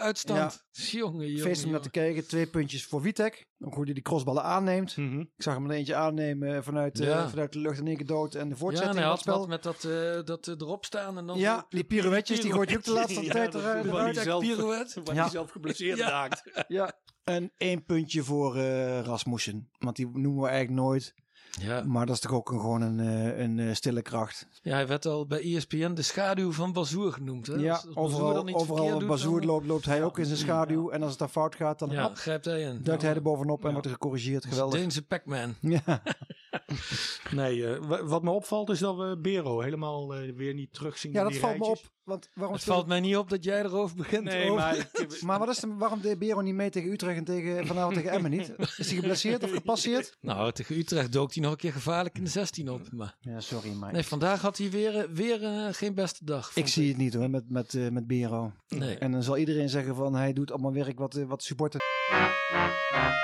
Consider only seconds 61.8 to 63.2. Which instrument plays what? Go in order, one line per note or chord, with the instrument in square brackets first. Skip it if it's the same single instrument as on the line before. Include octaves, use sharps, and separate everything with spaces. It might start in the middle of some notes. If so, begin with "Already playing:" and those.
Already playing: [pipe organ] C5 D5
G2 D#3 F#3 B3 D4 C#5 D#5
F2 D3 F3 A3
D2 C3 D#5 F5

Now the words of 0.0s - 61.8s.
Uitstand. Jongen, jongen, Feest om naar te kijken. Twee puntjes voor Witek. Ook hoe hij die crossballen aanneemt. Mhm. Ik zag hem er eentje aannemen vanuit, eh, Ja. vanuit de lucht in één keer dood. En de Ja, voortzetting en hij van had het spel. met dat, eh, dat eh, erop staan. En dan Ja, die pirouetjes, die gooit je ook de laatste Ja, tijd eruit. waar hij zelf- Ja. geblesseerd Ja. raakt. Ja. En één puntje voor eh, Rasmussen. Want die noemen we eigenlijk nooit. Ja. Maar dat is toch ook een, gewoon een, eh, een eh, stille kracht. ja, hij werd al bij ESPN de schaduw van Bazoer genoemd. Hè? Ja, Als- als Bazoer overal, dan iets overal doet, dan- loopt, loopt hij ook in zijn schaduw. En als het dan fout gaat, dan Ja, grijpt hij in. duikt hij er bovenop en wordt er gecorrigeerd. Geweldig. Deense Pac-Man. Ja. Nee, eh, wa- wat me opvalt is dat we Bero helemaal eh, weer niet terug zien ja, in dat die valt me op. Want waarom Het valt mij niet op dat jij erover begint. Nee, over- maar ik- Maar wat is de, waarom deed Bero niet mee tegen Utrecht en tegen, vanavond tegen Emmen niet? Is hij geblesseerd of gepasseerd? Nou, tegen Utrecht dook hij nog een keer gevaarlijk in de 16 op. Maar Ja, sorry, maar nee, vandaag had hij weer, eh, weer eh, geen beste dag. ik zie het niet hoor, met, met, eh, met Bero. Nee, En dan zal iedereen zeggen van hij doet allemaal werk wat, wat de supporter